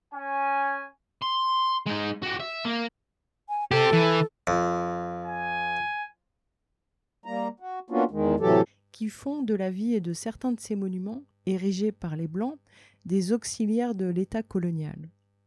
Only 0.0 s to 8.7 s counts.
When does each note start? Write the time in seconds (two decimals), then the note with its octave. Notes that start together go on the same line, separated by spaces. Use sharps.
0.14 C#4 G#5
1.22 C6
1.86 G#3 D#4
2.22 F#4 G4
2.40 E5
2.65 A#3
3.49 G#5
3.71 G4 A4 C5
3.93 E3
4.47 F2
5.25 G#5
7.26 G3 A#3 A#5
7.60 F#4
7.90 A#3 B3 C#4 D4 F4 F#4
8.11 E2 D#3 G#3
8.40 A2 C3 E3 F#3 G4 A4